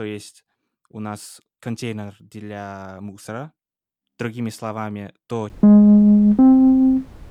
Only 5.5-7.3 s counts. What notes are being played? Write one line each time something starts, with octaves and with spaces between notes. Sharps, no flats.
G#3
C4